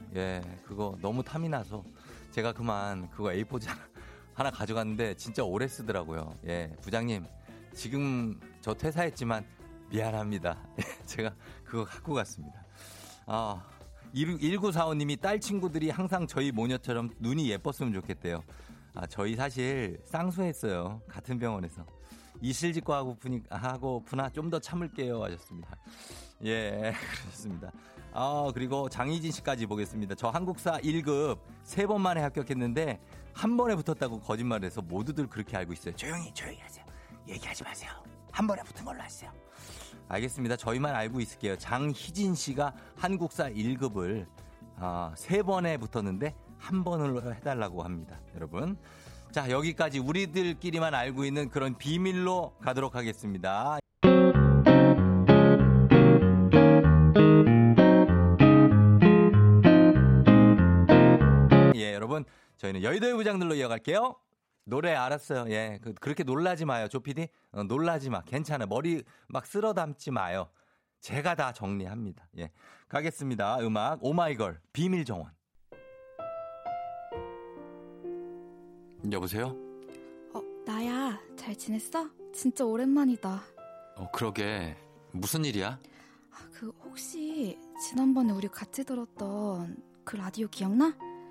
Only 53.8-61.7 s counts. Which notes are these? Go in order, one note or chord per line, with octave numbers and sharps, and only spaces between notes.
F#3 C4
C#2
C#3 F#3 C4 D#4
F#2
C#3 F3 G#3 C#4
C2
C3 D#3 F#3 A#3
F#2
D#3 A#3 C#4
D#2
D#3 G#3
A#2
F#3 C4 D#4
F2
C#3 G#3 D#4
G#2
F3 G#3
G#2
F3 C4 D#4
C2
A#2 G#3 C4 D#4
F2
C3 F3 A#3 D#4
C#2
C#3 F3 G#3 C#4